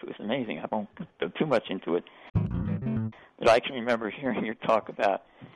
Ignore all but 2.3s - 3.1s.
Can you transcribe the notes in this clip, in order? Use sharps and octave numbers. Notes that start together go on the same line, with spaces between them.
G#2 D#3 F#3 G#3
A#1 F2
G#2 E3 G3
C3 A3
A2